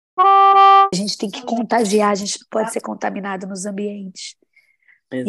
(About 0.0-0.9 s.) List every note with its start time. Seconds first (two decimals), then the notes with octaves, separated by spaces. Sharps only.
0.19 F#4
0.23 G4
0.54 G4